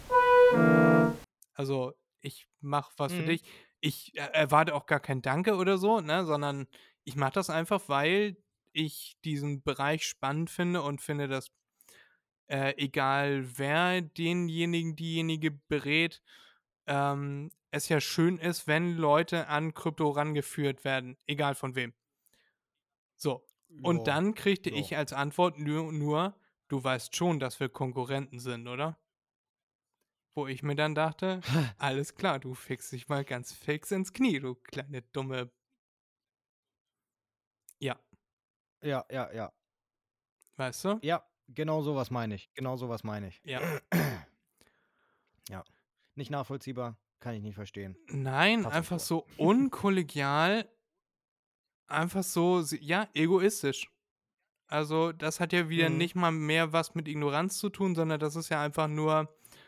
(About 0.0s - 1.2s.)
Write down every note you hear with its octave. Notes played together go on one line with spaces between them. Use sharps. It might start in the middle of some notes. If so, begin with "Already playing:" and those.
B4
D3 E3 A#3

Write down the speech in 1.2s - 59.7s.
Also, ich mache was mhm. für dich. Ich erwarte auch gar kein Danke oder so, ne, sondern ich mache das einfach, weil ich diesen Bereich spannend finde und finde, dass äh, egal wer denjenigen, diejenige berät, ähm, es ja schön ist, wenn Leute an Krypto rangeführt werden, egal von wem. So, und dann kriegte ja. ich als Antwort nur, nur, du weißt schon, dass wir Konkurrenten sind, oder? Wo ich mir dann dachte, alles klar, du fixst dich mal ganz fix ins Knie, du kleine dumme. Ja. Ja, ja, ja. Weißt du? Ja, genau sowas meine ich. Genau sowas meine ich. Ja. ja. Nicht nachvollziehbar, kann ich nicht verstehen. Nein, Pass einfach so unkollegial einfach so, ja, egoistisch. Also, das hat ja wieder mhm. nicht mal mehr was mit Ignoranz zu tun, sondern das ist ja einfach nur